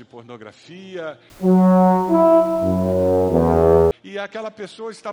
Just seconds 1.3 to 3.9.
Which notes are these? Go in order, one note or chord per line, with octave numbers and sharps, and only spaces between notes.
F#3
E4
F#2
E2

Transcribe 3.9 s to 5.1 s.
e aquela pessoa está